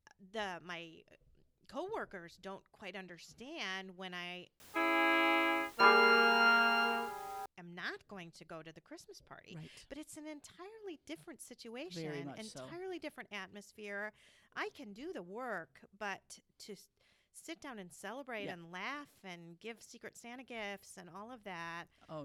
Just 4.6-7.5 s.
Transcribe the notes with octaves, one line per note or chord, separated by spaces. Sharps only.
C#4 E4 G#4
G3 A#3 G#4 F6